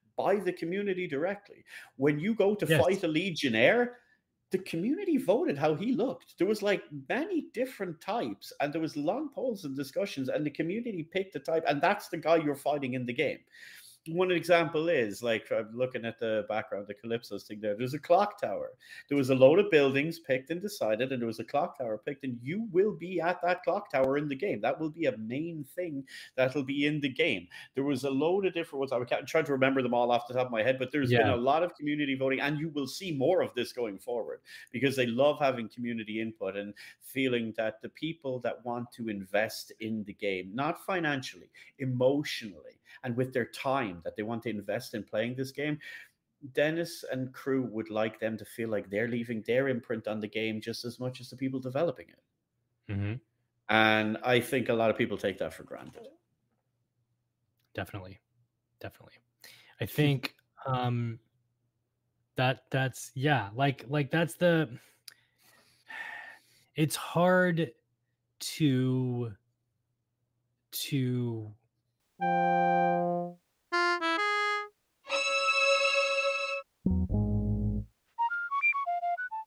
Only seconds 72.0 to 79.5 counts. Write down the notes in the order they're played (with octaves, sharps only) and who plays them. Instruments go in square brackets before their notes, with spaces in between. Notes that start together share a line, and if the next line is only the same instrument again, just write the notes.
[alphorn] F3 [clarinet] G5
[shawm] F4
E4
G#4
[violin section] C#5 E6
[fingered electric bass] E2 F#3
A1 G#2 G#3
[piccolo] A#5
F6
C#6
D7
C#6
F5
F5
F#6
A5